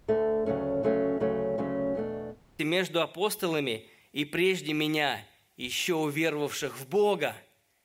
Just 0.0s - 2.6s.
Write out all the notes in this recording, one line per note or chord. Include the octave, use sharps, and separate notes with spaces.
D2 D3 A3
D2 C#3 F#3 A3 C#4
D2 C#3 F#3 A3 C#4
D2 C#3 F#3 A3 C#4
D2 C#3 F#3 A3 C#4
E2 B2 A3 D4